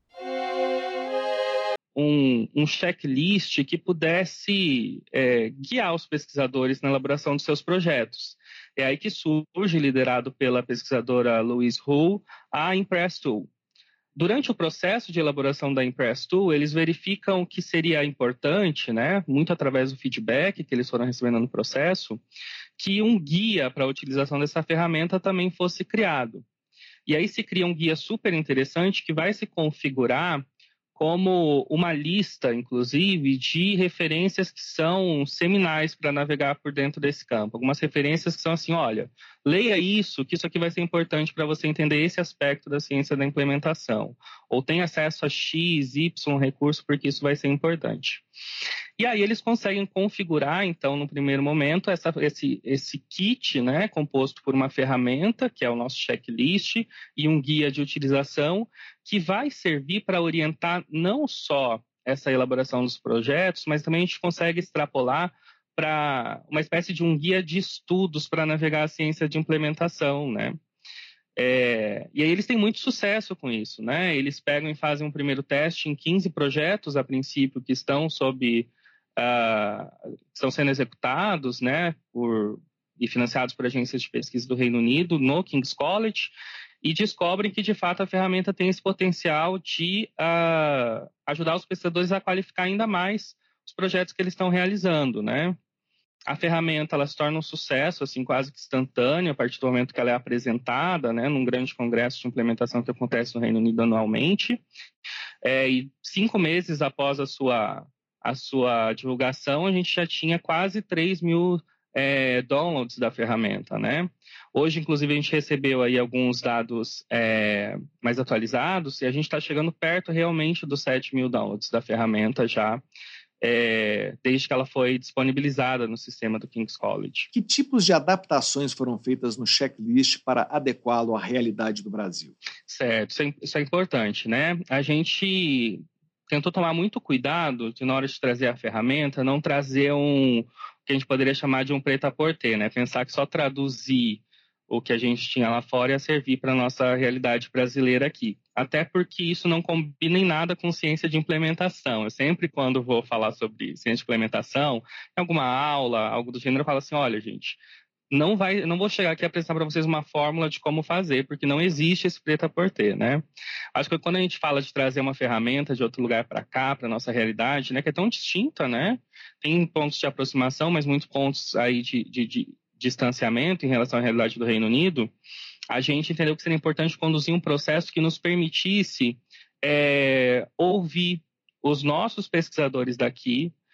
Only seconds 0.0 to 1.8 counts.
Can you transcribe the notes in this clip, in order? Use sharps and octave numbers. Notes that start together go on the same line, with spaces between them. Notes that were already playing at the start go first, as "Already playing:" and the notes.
C4 F#4 C5 F5
G#4 C5 D#5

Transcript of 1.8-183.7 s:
um, um checklist que pudesse é, guiar os pesquisadores na elaboração dos seus projetos. É aí que surge, liderado pela pesquisadora Louise Hull, a Impress Tool. Durante o processo de elaboração da Impress Tool, eles verificam que seria importante, né, muito através do feedback que eles foram recebendo no processo, que um guia para a utilização dessa ferramenta também fosse criado. E aí se cria um guia super interessante que vai se configurar como uma lista, inclusive, de referências que são seminais para navegar por dentro desse campo. Algumas referências que são assim, olha, leia isso, que isso aqui vai ser importante para você entender esse aspecto da ciência da implementação. Ou tenha acesso a X, Y recurso, porque isso vai ser importante. E aí eles conseguem configurar, então, no primeiro momento, essa, esse, esse kit, né, composto por uma ferramenta, que é o nosso checklist, e um guia de utilização, que vai servir para orientar não só essa elaboração dos projetos, mas também a gente consegue extrapolar para uma espécie de um guia de estudos para navegar a ciência de implementação, né? É, e aí eles têm muito sucesso com isso, né? Eles pegam e fazem um primeiro teste em 15 projetos, a princípio, que estão sob uh, estão sendo executados, né, por, e financiados por agências de pesquisa do Reino Unido no King's College e descobrem que de fato a ferramenta tem esse potencial de uh, ajudar os pesquisadores a qualificar ainda mais os projetos que eles estão realizando, né? A ferramenta ela se torna um sucesso, assim, quase que instantâneo, a partir do momento que ela é apresentada, né, num grande congresso de implementação que acontece no Reino Unido anualmente. É, e cinco meses após a sua a sua divulgação, a gente já tinha quase 3 mil é, downloads da ferramenta, né? Hoje, inclusive, a gente recebeu aí alguns dados é, mais atualizados e a gente está chegando perto realmente dos 7 mil downloads da ferramenta já, é, desde que ela foi disponibilizada no sistema do King's College. Que tipos de adaptações foram feitas no checklist para adequá-lo à realidade do Brasil? Certo, isso é, isso é importante, né? A gente tentou tomar muito cuidado de, na hora de trazer a ferramenta, não trazer um que a gente poderia chamar de um preta porter, né? Pensar que só traduzir o que a gente tinha lá fora ia servir para a nossa realidade brasileira aqui. Até porque isso não combina em nada com ciência de implementação. Eu sempre, quando vou falar sobre ciência de implementação, em alguma aula, algo do gênero, eu falo assim: olha, gente, não vai, não vou chegar aqui a apresentar para vocês uma fórmula de como fazer, porque não existe esse preta por ter, né? Acho que quando a gente fala de trazer uma ferramenta de outro lugar para cá, para nossa realidade, né, que é tão distinta, né? Tem pontos de aproximação, mas muitos pontos aí de, de, de distanciamento em relação à realidade do Reino Unido. A gente entendeu que seria importante conduzir um processo que nos permitisse é, ouvir os nossos pesquisadores daqui,